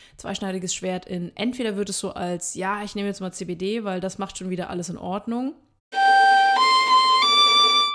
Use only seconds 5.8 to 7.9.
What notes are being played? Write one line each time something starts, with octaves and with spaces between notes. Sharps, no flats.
G5
C6
C6
D6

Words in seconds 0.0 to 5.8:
zweischneidiges Schwert in entweder wird es so als, ja, ich nehme jetzt mal CBD, weil das macht schon wieder alles in Ordnung,